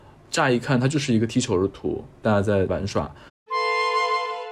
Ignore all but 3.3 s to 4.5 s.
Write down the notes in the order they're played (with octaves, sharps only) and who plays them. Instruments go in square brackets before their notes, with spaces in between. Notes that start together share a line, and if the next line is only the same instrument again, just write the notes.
[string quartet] A4 B4 F5 [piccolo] C6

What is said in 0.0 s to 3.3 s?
乍一看它就是一个踢球的图，大家在玩耍。